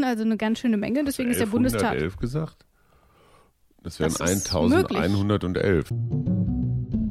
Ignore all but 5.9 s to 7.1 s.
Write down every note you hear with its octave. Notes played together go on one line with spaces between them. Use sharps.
A#2
A#2 D3 B3
G#2 C3 F3 F#3
C2 B3
B2
D1 A1 G#3 A3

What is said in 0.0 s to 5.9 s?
Also eine ganz schöne Menge. Deswegen ist der Bundestag. 1111 gesagt? Das wären das 1111.